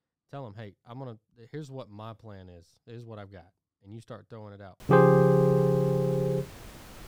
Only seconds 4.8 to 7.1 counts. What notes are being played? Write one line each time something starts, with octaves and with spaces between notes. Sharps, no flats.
C#3 F3 G4 G#4 C5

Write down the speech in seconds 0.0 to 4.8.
tell them, "Hey, I'm gonna. Here's what my plan is. Here's what I've got," and you start throwing it out.